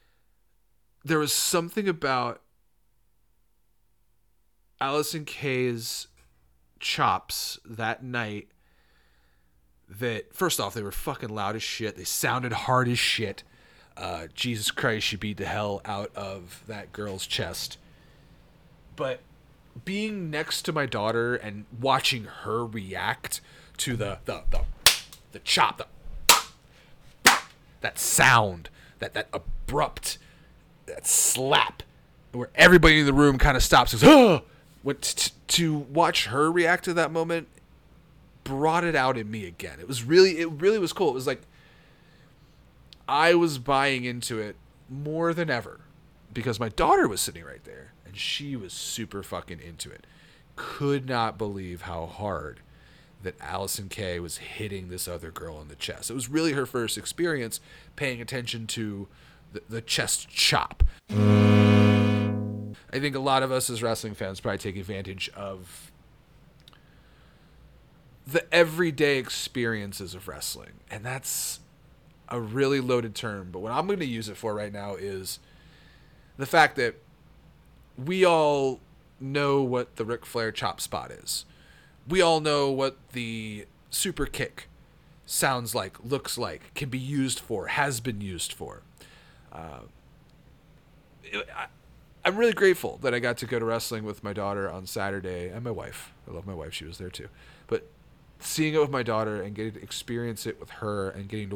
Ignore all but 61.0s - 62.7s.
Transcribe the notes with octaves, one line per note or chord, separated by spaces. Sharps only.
G#2 B3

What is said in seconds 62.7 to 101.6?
I think a lot of us as wrestling fans probably take advantage of the everyday experiences of wrestling. And that's a really loaded term, but what I'm going to use it for right now is the fact that we all know what the Ric Flair chop spot is. We all know what the super kick sounds like, looks like, can be used for, has been used for. Uh, I, I'm really grateful that I got to go to wrestling with my daughter on Saturday and my wife. I love my wife; she was there too. But seeing it with my daughter and getting to experience it with her and getting to